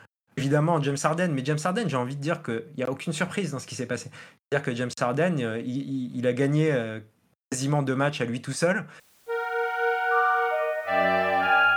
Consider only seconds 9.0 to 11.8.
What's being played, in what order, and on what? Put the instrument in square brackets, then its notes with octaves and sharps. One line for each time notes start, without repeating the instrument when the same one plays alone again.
[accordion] A#4 [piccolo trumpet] F#5
[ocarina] D6
D#5
[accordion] F#2 D5 [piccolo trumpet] E5 [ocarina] G5
[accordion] G#5 [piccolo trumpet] F6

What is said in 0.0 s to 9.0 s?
Évidemment, James Harden, mais James Harden, j'ai envie de dire qu'il n'y a aucune surprise dans ce qui s'est passé. C'est-à-dire que James Harden, il, il, a gagné quasiment deux matchs à lui tout seul